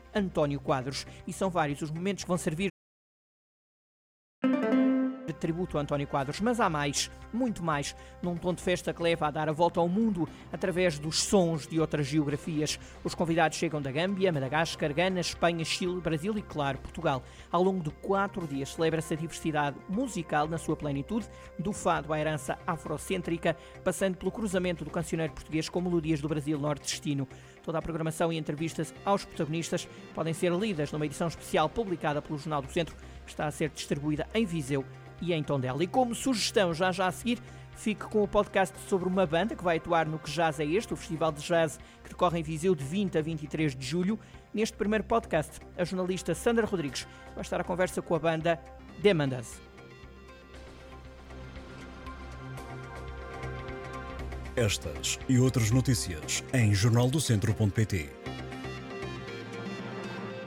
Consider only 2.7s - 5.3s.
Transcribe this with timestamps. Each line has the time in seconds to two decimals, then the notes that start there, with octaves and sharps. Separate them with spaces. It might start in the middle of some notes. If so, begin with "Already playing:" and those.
4.44 C4
4.53 D4
4.63 A3
4.72 C4